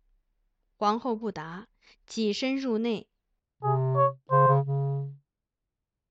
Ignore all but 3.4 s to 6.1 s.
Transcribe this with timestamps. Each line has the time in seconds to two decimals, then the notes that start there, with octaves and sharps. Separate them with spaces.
3.63 C3 G#4
3.96 C#5
4.31 C#3 C5
4.48 C#3
4.65 C#3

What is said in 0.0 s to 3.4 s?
皇后不答，起身入内，